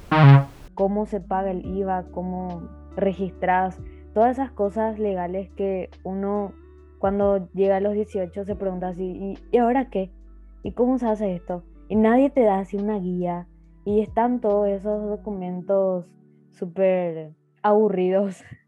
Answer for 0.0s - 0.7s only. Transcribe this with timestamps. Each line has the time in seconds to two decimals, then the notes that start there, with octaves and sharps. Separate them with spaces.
0.11 D#3
0.23 C#3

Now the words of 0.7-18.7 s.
cómo se paga el IVA, cómo registras, todas esas cosas legales que uno cuando llega a los 18 se pregunta así, ¿y, ahora qué? ¿Y cómo se hace esto? Y nadie te da así una guía y están todos esos documentos súper aburridos